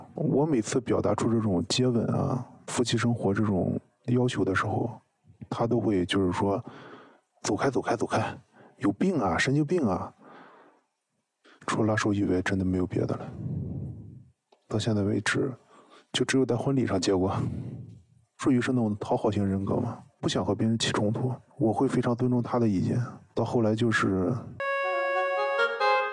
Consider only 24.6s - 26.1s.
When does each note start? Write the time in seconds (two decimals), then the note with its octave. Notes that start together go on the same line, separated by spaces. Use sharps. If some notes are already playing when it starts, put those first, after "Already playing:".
Already playing: C#5
24.84 F#4
24.94 F4
25.15 F#4
25.37 G#4
25.58 A#4
25.80 G#4 C5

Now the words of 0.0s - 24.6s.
我每次表达出这种接吻啊、夫妻生活这种要求的时候，他都会就是说走开、走开、走开，有病啊，神经病啊！除了拉手以外，真的没有别的了。到现在为止，就只有在婚礼上接过。属于是那种讨好型人格嘛，不想和别人起冲突，我会非常尊重他的意见。到后来就是